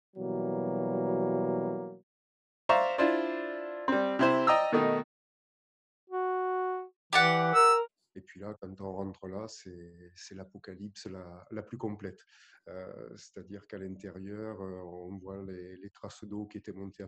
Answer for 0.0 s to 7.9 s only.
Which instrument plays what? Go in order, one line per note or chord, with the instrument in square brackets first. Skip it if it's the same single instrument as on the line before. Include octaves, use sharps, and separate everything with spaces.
[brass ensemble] B2 E3 F#3 G3 A#3
[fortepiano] C5 D5 E5 F5 A#5 C#6
D4 E4 F4 C5 D5
G3 C4
C3 E4 C5
D5 D#5 G5 A#5 D#6 E6
B2 D#3 A3 D#4
[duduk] F#4
[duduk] E3 [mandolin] G4 D5 F#5
[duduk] A#4 [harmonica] E6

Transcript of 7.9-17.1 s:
Et puis là, quand on rentre là, c'est l'apocalypse la, la, plus complète. Euh, c'est-à-dire qu'à l'intérieur, euh, on voit les, les traces d'eau qui étaient montées à